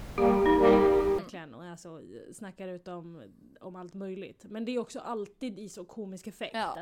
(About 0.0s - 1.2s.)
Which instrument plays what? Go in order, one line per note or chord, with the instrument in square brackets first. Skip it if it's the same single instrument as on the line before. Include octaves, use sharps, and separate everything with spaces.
[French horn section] G3 A#3 [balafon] G4
[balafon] D#4
[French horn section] G3 A#3
[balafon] G4
G4